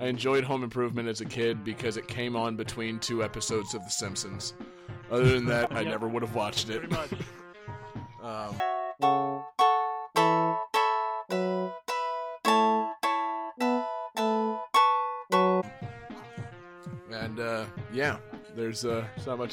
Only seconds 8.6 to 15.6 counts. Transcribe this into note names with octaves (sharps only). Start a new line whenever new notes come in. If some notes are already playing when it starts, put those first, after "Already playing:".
Already playing: F#4 C#5 E5 C#6
C#3 A4 F#5 C#6
A4 F#5 C#6
E3 A4 C#5 E5 B5
A4 C#5 E5 B5
F#3 B4 E5 B5
B4 E5 B5
A3 E4 C#5 A5
E4 C#5 A5
B3 B4 E5 A5
A3 B4 E5 A5
B4 A5 C#6
F#3 B4 A5 C#6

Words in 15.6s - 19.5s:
And uh, yeah, there's uh, there's not much